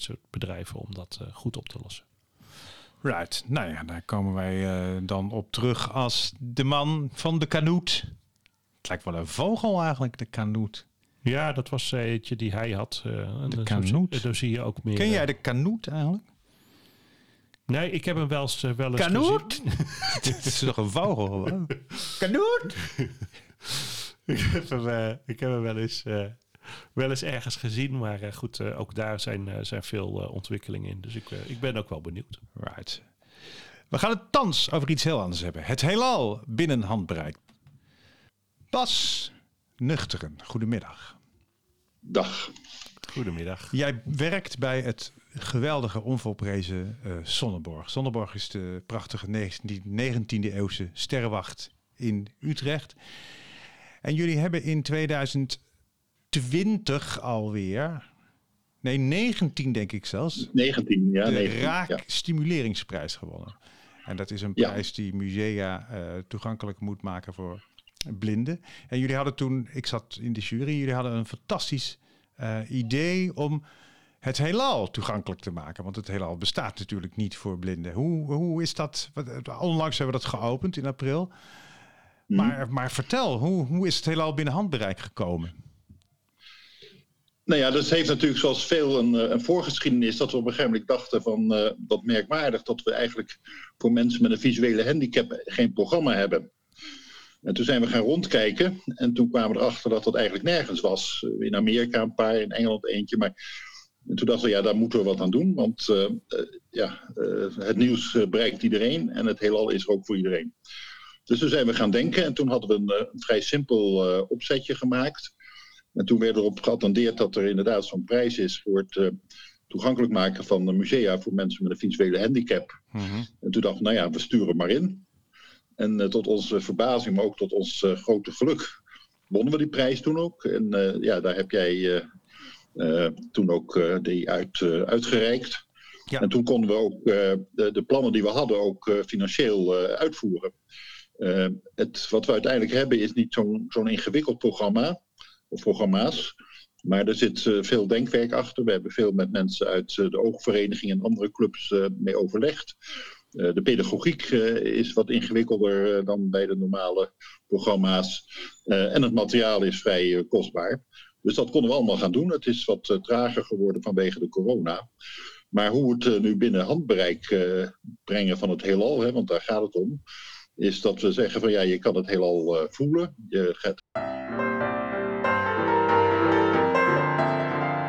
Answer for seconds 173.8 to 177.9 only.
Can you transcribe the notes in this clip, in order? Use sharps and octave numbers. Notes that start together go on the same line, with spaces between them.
C2 E5
A#2 G3
C5
C2 D5
A#2 G3
G2 C5
A4
E3 G3
A#4
G2 A#4
E4
E3 G3
A4
F2 A#4
C5
D3 F3
C5
F2 E5
E5
D3 F3
F5